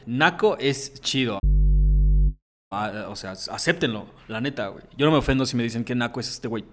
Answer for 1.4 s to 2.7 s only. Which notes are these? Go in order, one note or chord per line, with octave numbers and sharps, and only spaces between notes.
G1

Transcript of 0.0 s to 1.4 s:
Naco es chido.